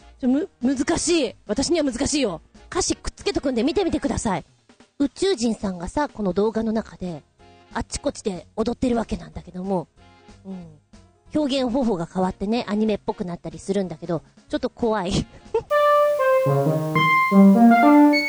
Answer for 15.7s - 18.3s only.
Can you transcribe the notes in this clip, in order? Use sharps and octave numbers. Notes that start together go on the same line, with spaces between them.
D5
C5
C#3
D#3
C6
G3
A#3
F5
D4
C#7